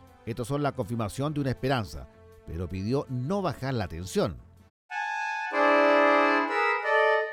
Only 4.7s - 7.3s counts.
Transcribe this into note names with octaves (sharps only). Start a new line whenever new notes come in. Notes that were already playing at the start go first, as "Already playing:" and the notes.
F#5 G#5 A5
D4 E4 G#4 C5 D5
G#4 A#4 B4 E6
A4 D5 D#5